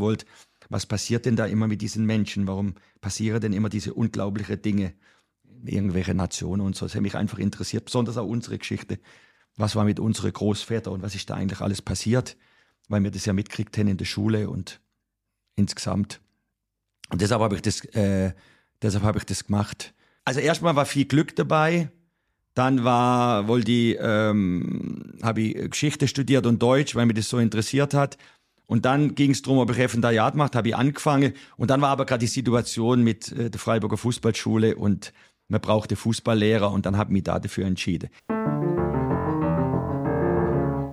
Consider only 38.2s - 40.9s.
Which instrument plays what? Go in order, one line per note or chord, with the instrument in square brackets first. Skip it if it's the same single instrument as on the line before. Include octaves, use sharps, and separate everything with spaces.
[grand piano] A3
D3
F3
D2
C3
F1
D#3
E2
C3
F1
C#3
E1
F3
D2
C#3